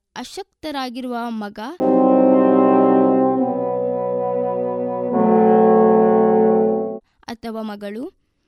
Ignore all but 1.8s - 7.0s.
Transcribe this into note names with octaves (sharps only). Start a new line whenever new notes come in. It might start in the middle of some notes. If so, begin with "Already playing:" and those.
Already playing: C2 C3 F#3 C4 D#4
B2 F#3 B3
E2 B2 F#3 A3 C4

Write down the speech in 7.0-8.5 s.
ಅಥವಾ ಮಗಳು